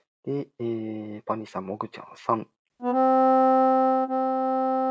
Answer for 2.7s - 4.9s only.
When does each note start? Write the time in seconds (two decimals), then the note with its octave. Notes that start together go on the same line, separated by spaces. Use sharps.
2.82 B3
2.91 C4
4.08 C4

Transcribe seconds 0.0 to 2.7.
で、えーパニさん、もぐちゃんさん、